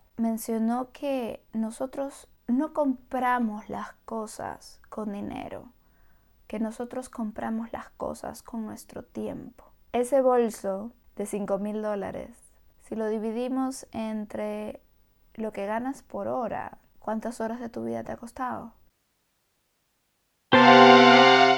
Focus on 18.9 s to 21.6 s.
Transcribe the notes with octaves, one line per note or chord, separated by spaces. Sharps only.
C3 B3 G4 C5 F5 F#5 A5